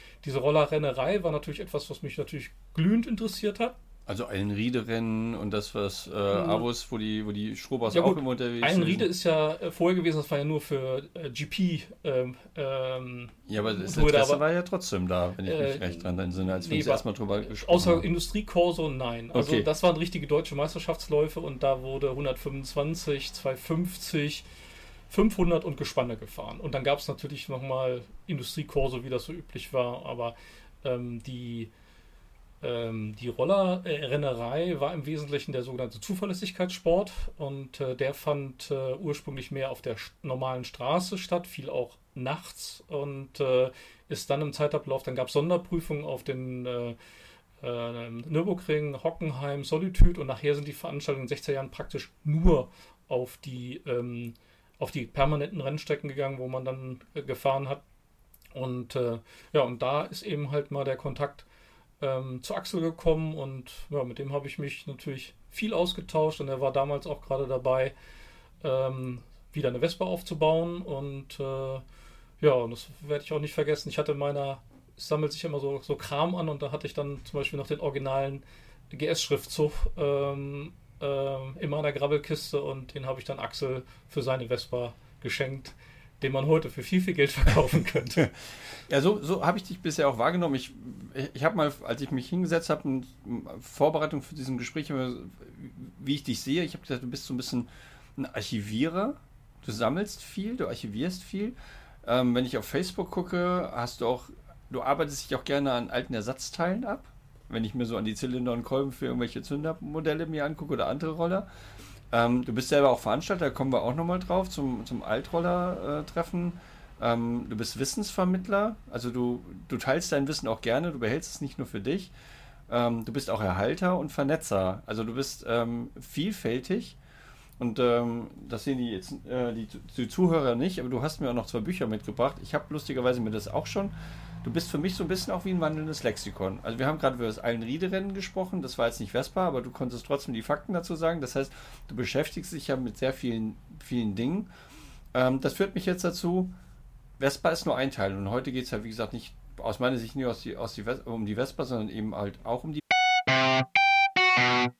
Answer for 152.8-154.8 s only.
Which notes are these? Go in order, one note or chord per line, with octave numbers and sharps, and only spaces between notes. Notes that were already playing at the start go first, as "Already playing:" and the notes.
F#5
C3
G5
F#4
B2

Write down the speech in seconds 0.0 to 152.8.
diese Rollerrennerei war natürlich etwas, was mich natürlich glühend interessiert hat. Also ein Riederennen und das, was äh, Avus, wo die, wo die Strobers ja, auch immer unterwegs sind. Ein Riede ist ja äh, vorher gewesen, das war ja nur für äh, GP. Ähm, ähm, ja, aber das Interesse aber, war ja trotzdem da, wenn ich mich äh, recht dran entsinne, als wir nee, uns erstmal drüber gesprochen außer haben. Außer Industriekorso, nein. Also okay. das waren richtige deutsche Meisterschaftsläufe und da wurde 125, 250, 500 und Gespanne gefahren. Und dann gab es natürlich nochmal Industriekorso, wie das so üblich war, aber ähm, die ähm, die Rollerrennerei war im Wesentlichen der sogenannte Zuverlässigkeitssport und äh, der fand äh, ursprünglich mehr auf der normalen Straße statt, fiel auch nachts und äh, ist dann im Zeitablauf, dann gab es Sonderprüfungen auf den äh, äh, Nürburgring, Hockenheim, Solitude und nachher sind die Veranstaltungen in den 60er Jahren praktisch nur auf die, ähm, auf die permanenten Rennstrecken gegangen, wo man dann äh, gefahren hat. Und ja, und da ist eben halt mal der Kontakt ähm, zu Axel gekommen und ja, mit dem habe ich mich natürlich viel ausgetauscht und er war damals auch gerade dabei, ähm, wieder eine Vespa aufzubauen und äh, ja, und das werde ich auch nicht vergessen. Ich hatte meiner, es sammelt sich immer so, so Kram an und da hatte ich dann zum Beispiel noch den originalen GS-Schriftzug ähm, äh, in meiner Grabbelkiste und den habe ich dann Axel für seine Vespa geschenkt, den man heute für viel, viel Geld verkaufen könnte. ja, so, so habe ich dich bisher auch wahrgenommen. Ich, ich habe mal, als ich mich hingesetzt habe, in Vorbereitung für diesen Gespräch, wie ich dich sehe, ich habe gesagt, du bist so ein bisschen ein Archivierer. Du sammelst viel, du archivierst viel. Ähm, wenn ich auf Facebook gucke, hast du auch, du arbeitest dich auch gerne an alten Ersatzteilen ab. Wenn ich mir so an die Zylinder und Kolben für irgendwelche Zündermodelle mir angucke oder andere Roller. Ähm, du bist selber auch Veranstalter, da kommen wir auch nochmal drauf, zum, zum Altroller-Treffen. Ähm, du bist Wissensvermittler, also du, du teilst dein Wissen auch gerne, du behältst es nicht nur für dich. Ähm, du bist auch Erhalter und Vernetzer, also du bist ähm, vielfältig und ähm, das sehen die jetzt äh, die, die, Zuhörer nicht, aber du hast mir auch noch zwei Bücher mitgebracht. Ich habe lustigerweise mir das auch schon. Du bist für mich so ein bisschen auch wie ein wandelndes Lexikon. Also wir haben gerade über das Allenriede-Rennen gesprochen, das war jetzt nicht Vespa, aber du konntest trotzdem die Fakten dazu sagen. Das heißt, du beschäftigst dich ja mit sehr vielen, vielen Dingen. Ähm, das führt mich jetzt dazu, Vespa ist nur ein Teil und heute geht es ja, wie gesagt, nicht aus meiner Sicht nur aus die, aus die um die Vespa, sondern eben halt auch um die